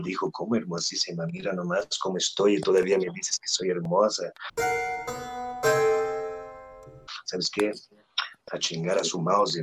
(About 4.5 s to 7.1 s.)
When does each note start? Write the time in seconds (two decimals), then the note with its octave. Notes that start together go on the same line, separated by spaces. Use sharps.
4.58 A#4 F5 F#5
5.08 B3
5.63 C4 A4 D#5 G5 G#5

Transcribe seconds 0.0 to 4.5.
dijo, como hermosíssima, mira nomás como estou e todavía me dices que sou hermosa.